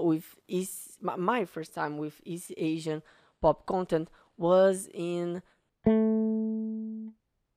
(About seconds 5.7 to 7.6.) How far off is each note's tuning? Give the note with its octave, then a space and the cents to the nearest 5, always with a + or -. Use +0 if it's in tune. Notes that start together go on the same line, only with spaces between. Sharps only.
A3 +0